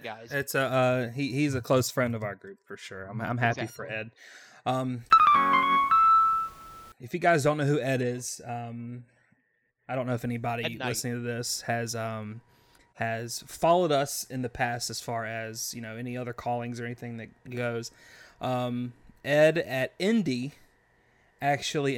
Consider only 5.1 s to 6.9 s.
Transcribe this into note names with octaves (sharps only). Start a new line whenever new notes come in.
E6
D#6
D6
F#3 A#3 C#4 C#6
C6
C#6
E6